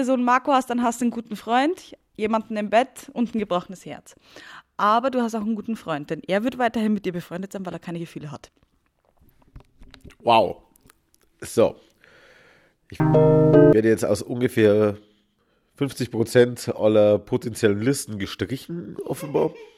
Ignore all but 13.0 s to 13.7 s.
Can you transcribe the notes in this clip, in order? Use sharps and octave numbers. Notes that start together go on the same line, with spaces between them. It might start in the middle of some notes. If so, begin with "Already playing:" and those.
Already playing: C3 D#3
C4 D#4 A#4 D#5
D4 F4 A4 D#5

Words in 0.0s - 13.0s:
du so einen Marco hast, dann hast du einen guten Freund, jemanden im Bett und ein gebrochenes Herz. Aber du hast auch einen guten Freund, denn er wird weiterhin mit dir befreundet sein, weil er keine Gefühle hat. Wow. So. Ich